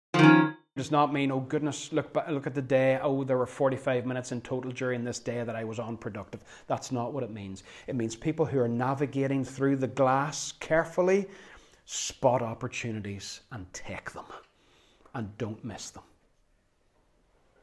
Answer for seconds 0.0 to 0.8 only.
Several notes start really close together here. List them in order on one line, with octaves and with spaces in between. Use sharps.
F3 D#3 C#4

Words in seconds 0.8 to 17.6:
Does not mean oh goodness, look look at the day. Oh, there were forty five minutes in total during this day that I was unproductive. That's not what it means. It means people who are navigating through the glass carefully, spot opportunities and take them, and don't miss them.